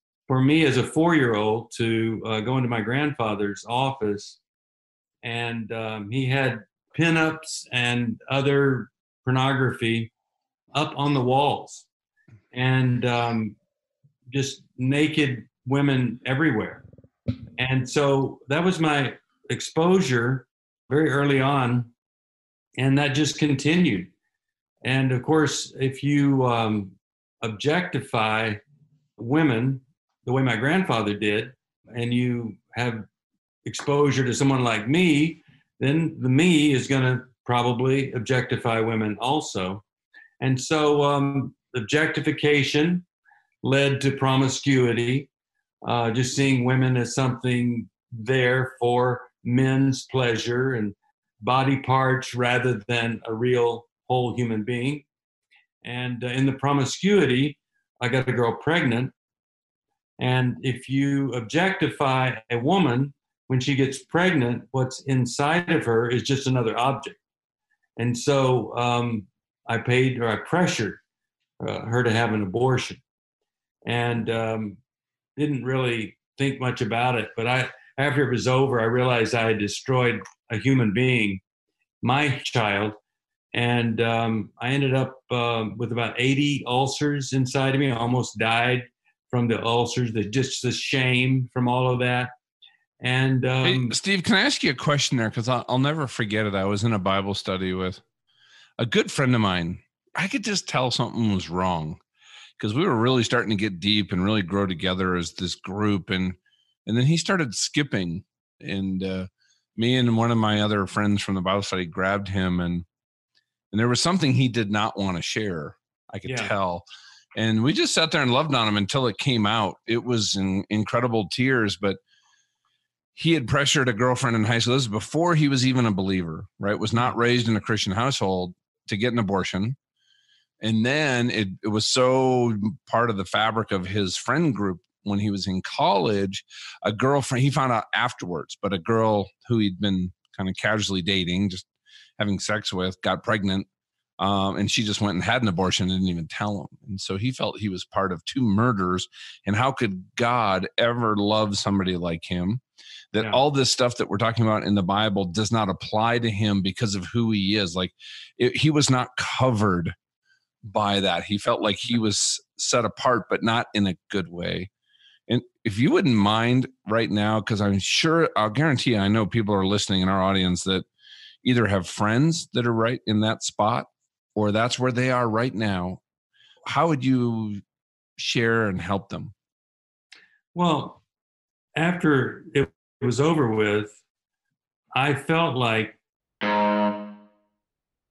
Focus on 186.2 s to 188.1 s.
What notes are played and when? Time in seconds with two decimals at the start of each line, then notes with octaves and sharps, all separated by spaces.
186.43 G#2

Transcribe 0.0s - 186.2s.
for me as a four year old to uh, go into my grandfather's office. And um, he had pinups and other pornography up on the walls and um, just naked women everywhere. And so that was my exposure very early on, and that just continued. And of course, if you um, objectify women the way my grandfather did, and you have exposure to someone like me, then the me is going to probably objectify women also. And so um, objectification led to promiscuity, uh, just seeing women as something there for men's pleasure and body parts rather than a real whole human being. And uh, in the promiscuity, I got a girl pregnant. And if you objectify a woman when she gets pregnant, what's inside of her is just another object. And so um, I paid or I pressured uh, her to have an abortion and um, didn't really think much about it. But I, after it was over, I realized I had destroyed a human being, my child, and um, I ended up uh, with about 80 ulcers inside of me. I almost died from the ulcers, the just the shame from all of that. And um, hey, Steve, can I ask you a question there? Because I'll, I'll never forget it. I was in a Bible study with a good friend of mine. I could just tell something was wrong because we were really starting to get deep and really grow together as this group and and then he started skipping and uh, me and one of my other friends from the Bible study grabbed him and and there was something he did not want to share. I could yeah. tell. And we just sat there and loved on him until it came out. It was in incredible tears, but he had pressured a girlfriend in high school. This was before he was even a believer, right? Was not raised in a Christian household to get an abortion. And then it, it was so part of the fabric of his friend group when he was in college, a girlfriend, he found out afterwards, but a girl who he'd been kind of casually dating, just having sex with, got pregnant. Um, and she just went and had an abortion and didn't even tell him. And so he felt he was part of two murders. And how could God ever love somebody like him? That yeah. all this stuff that we're talking about in the Bible does not apply to him because of who he is. Like it, he was not covered by that. He felt like he was set apart, but not in a good way. And if you wouldn't mind right now, because I'm sure, I'll guarantee you, I know people are listening in our audience that either have friends that are right in that spot or that's where they are right now. How would you share and help them? Well, after it was over with, I felt like,